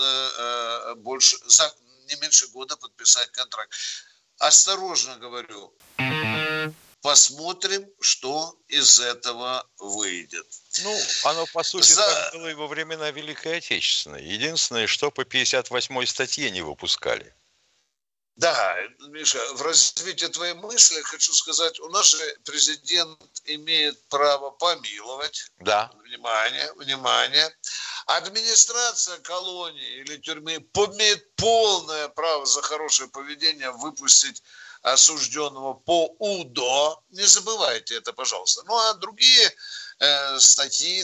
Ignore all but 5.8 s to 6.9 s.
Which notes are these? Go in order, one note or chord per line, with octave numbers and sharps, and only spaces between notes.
C3
D#3
A2
D#3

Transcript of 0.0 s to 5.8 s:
э, э, больше, за не меньше года подписать контракт. Осторожно говорю,